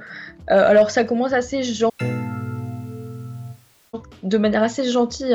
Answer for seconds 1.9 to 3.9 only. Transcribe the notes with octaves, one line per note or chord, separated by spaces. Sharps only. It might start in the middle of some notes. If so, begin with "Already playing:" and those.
G#2 B2 A4 F5 E6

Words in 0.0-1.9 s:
alors, ça commence assez